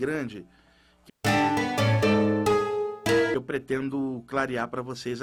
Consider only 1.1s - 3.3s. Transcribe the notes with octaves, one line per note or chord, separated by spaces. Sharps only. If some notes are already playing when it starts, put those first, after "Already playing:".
D3 D4 G4
B3
A2 C#4 D5
G#2 A4 D5
G#4
E4 A#4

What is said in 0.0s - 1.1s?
grande que